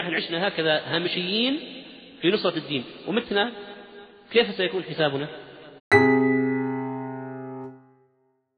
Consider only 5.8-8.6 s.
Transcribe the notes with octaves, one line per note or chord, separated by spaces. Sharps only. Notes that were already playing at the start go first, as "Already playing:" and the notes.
C3 G#4 B6